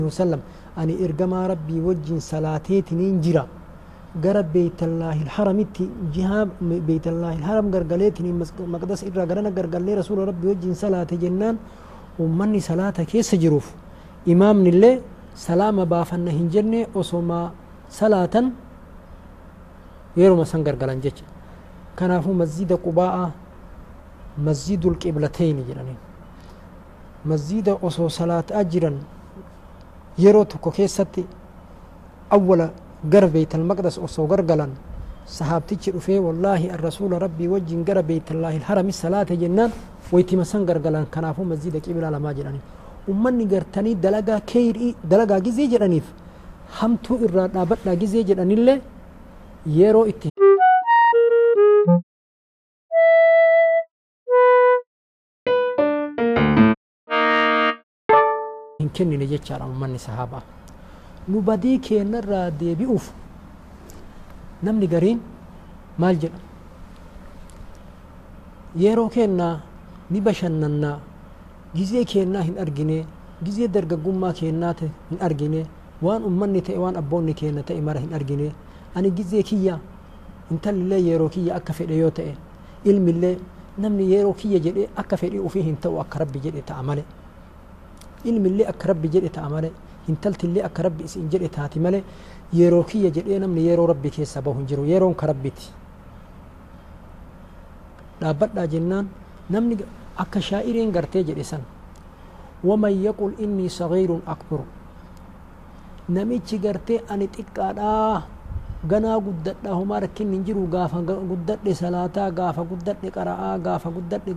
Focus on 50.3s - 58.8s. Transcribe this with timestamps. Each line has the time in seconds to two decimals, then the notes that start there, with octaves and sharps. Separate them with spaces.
50.40 G4
50.60 F#5
50.86 A#5
51.13 A#4
51.30 A#4
51.56 G#4
51.87 F3
52.92 E5
54.28 B4
55.47 B4
55.78 D4
56.18 A#3
56.36 D2
56.57 A2
57.10 A#3 D#4
58.09 A4 D5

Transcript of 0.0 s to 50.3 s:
وسلم. أني إرجما ربي وجه صلاتيت ننجرا قرب بيت الله الحرم جهة بيت الله الحرم قرقليتني مقدس إرى قرنا قرقلي رسول ربي وجه صلاة جنان. ومني صلاة كيس جروف. إمام نلي سلام بافن هنجرني وصوما صلاة يرو مسان قرقلان جيش كان مسجد قباء مسجد القبلتين جرانين masjida osoo salaataa jiran yeroo tokko keessatti awwala gara beeytal maqdas osoo gargalan sahaabtichi dhufee wallaahi arrasuula rabbii wajjin gara beeytallaahi harami salaate jennaan waytima san gargalan kanaafuu masjida qibilaa lamaa jedhanii ummanni gartanii dalagaa keeyrii dalagaa gizee jedhaniif hamtuu irraa dhaabadhaa gizee jedhanillee yeroo itti